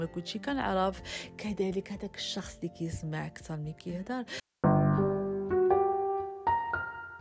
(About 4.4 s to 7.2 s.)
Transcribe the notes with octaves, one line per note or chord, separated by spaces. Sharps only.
G1
G3
F#4
G4
A#5
F6